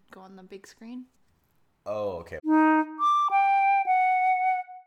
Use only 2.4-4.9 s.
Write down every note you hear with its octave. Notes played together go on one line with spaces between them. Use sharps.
D#4
D6
G5
F#5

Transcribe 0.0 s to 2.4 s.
go on the big screen. oh okay.